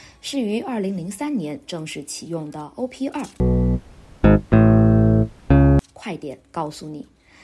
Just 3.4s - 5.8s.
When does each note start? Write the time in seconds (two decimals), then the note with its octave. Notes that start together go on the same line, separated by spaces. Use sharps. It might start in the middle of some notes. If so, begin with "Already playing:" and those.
Already playing: B1 B2
4.24 G#1 G#2
4.52 A1 A2
5.50 C#2 C#3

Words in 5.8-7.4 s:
快点告诉你，